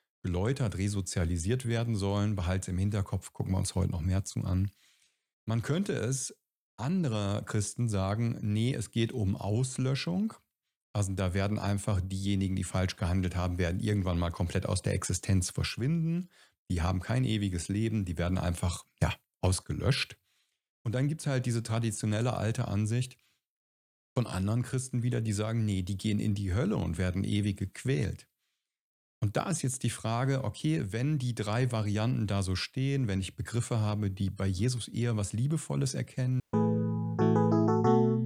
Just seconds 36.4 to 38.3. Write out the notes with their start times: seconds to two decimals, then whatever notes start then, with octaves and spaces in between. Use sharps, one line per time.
36.53 A2 E3 A3 G#4 B4
37.19 A2 E3 A3 F#4 A4
37.35 G#4 B4
37.52 E4 G#4
37.68 F#4 A4
37.84 B2 A3 F#4 A4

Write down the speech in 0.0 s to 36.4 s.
geläutert, resozialisiert werden sollen. Behalte im Hinterkopf, gucken wir uns heute noch mehr zu an. Man könnte es andere Christen sagen, nee, es geht um Auslöschung. Also da werden einfach diejenigen, die falsch gehandelt haben, werden irgendwann mal komplett aus der Existenz verschwinden. Die haben kein ewiges Leben, die werden einfach ja, ausgelöscht. Und dann gibt es halt diese traditionelle alte Ansicht von anderen Christen wieder, die sagen, nee, die gehen in die Hölle und werden ewig gequält. Und da ist jetzt die Frage, okay, wenn die drei Varianten da so stehen, wenn ich Begriffe habe, die bei Jesus eher was Liebevolles erkennen